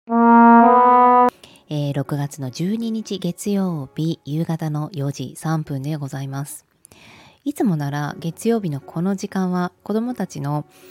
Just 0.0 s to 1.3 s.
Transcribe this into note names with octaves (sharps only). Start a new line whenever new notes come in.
A#3
B3